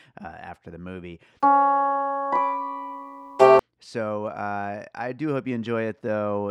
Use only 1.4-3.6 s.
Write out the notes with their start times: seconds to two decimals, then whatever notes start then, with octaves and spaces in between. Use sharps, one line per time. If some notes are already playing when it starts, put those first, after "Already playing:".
1.43 C#4
2.32 B5 D6
3.39 C3 A3 G4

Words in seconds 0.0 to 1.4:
uh, after the movie.